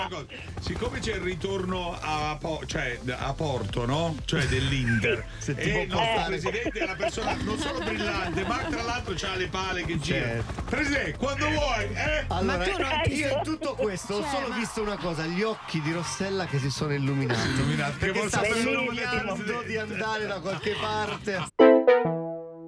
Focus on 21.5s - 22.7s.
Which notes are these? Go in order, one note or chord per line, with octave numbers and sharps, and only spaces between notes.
C4 E4 A4 B5
B3 A#4
E3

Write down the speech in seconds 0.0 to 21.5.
attimo, una cosa. Siccome c'è il ritorno a, Po- cioè, a Porto, no? Cioè dell'Inter. Se ti e può il nostro portare- presidente è una persona non solo brillante, ma tra l'altro ha le pale che girano. Presidente, quando vuoi, eh? Allora, tu non- io in tutto questo ho Cioè, solo ma- visto una cosa, gli occhi di Rossella che si sono illuminati. Illuminati, perché che sta sognando di andare da qualche parte.